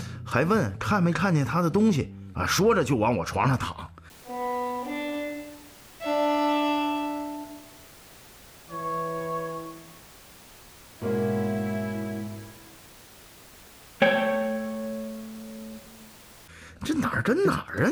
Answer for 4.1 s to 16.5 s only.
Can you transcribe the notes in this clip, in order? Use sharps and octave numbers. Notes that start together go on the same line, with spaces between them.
B3
D4
D4 E5
E3 C#5
G#2 B2 G#3 A#3 C#4 E4 F#4
A3 C#5 G5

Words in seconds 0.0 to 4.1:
还问看没看见他的东西啊？说着就往我床上躺，